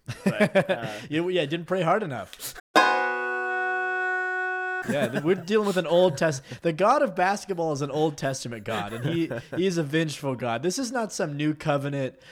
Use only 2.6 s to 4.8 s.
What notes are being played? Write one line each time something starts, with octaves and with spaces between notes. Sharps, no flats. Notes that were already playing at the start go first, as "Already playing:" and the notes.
B3 F#4 C5 G#5